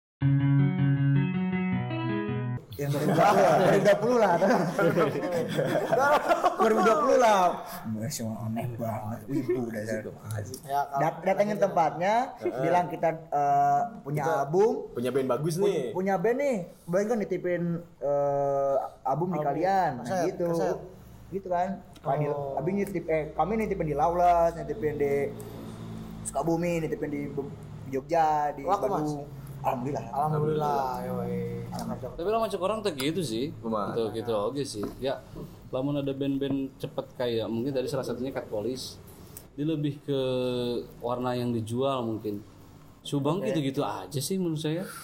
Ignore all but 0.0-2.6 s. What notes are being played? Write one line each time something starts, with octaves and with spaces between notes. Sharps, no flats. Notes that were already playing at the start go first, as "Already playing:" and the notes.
C#3
C#3
F#3
C#3
C#3
F#3
F#3
F#3
B2
E4
G#3
B2